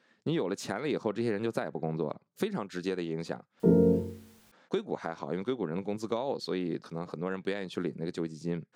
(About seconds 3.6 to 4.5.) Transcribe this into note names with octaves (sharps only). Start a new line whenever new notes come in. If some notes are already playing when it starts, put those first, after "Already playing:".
F#2 C#3 F3 A3 A#4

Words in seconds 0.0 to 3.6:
你有了钱了以后，这些人就再也不工作了，非常直接的影响。